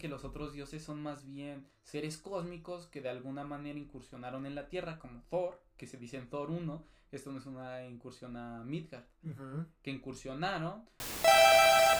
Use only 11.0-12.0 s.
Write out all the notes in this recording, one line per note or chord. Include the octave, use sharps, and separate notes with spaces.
E5 G5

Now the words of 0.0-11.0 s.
que los otros dioses son más bien seres cósmicos que de alguna manera incursionaron en la Tierra, como Thor, que se dice en Thor 1, esto no es una incursión a Midgard, que incursionaron,